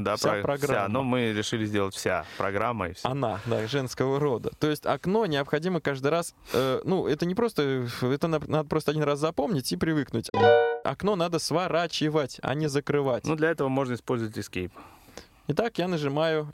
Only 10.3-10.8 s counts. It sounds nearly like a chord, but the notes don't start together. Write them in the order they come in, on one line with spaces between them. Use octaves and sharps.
B4 G5 A#4 F#5 D5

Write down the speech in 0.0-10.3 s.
да, вся про- программа. вся. Но мы решили сделать вся программа и все. Она, да, женского рода. То есть окно необходимо каждый раз, э, ну, это не просто, это на- надо просто один раз запомнить и привыкнуть.